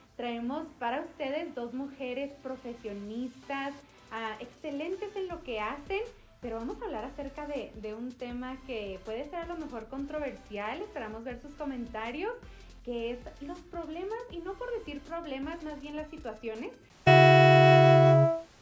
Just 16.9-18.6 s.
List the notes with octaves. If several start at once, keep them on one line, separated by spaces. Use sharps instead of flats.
C#3 E4 F#4